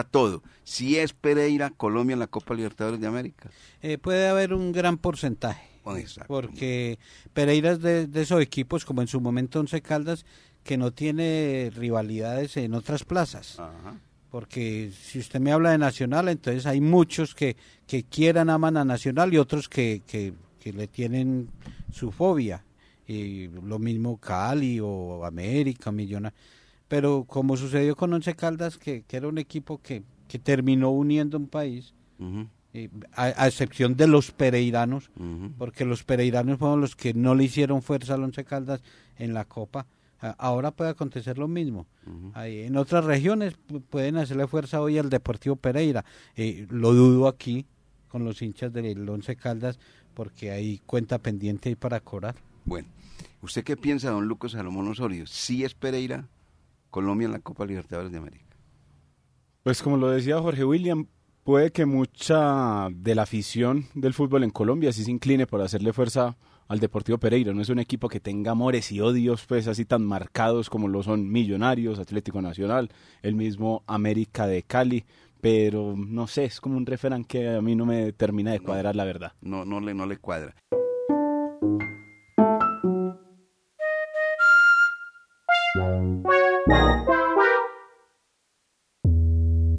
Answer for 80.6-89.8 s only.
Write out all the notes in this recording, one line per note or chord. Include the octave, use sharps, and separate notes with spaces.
B4
D4
G#2
C7
A3
E6
F#3
D#5
D#5
F6
F5
F#2
F#4 C#5
B1 A#2 D#3 G#4 A#6
E4 C5
G4 A#4 B4
E2